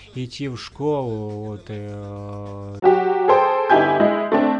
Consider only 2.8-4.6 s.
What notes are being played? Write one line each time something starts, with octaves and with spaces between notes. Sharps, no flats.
F#3 F#4 G4
G#4 A4 C5 G5
G1 D#4 E4 G4 G#5 G6
G#3 E4 G#4 D#5
A3 C4 D4